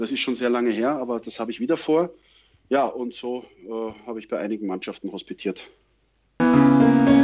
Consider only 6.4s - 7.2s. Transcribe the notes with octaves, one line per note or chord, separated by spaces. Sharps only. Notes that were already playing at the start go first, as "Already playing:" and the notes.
Already playing: E3 B3 B4
C#3
A#3
C#4 C#5